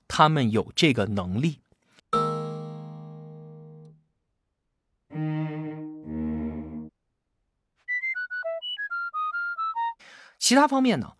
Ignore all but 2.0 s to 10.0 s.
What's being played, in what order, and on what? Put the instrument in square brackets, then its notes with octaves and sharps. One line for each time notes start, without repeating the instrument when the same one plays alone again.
[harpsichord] D#3 G#3 A#3 [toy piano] E6
[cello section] D#3
D#2
[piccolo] B6
C7
F#6
F#6
E5
F#7
G#6
F6
D#6
F6
E6
A#5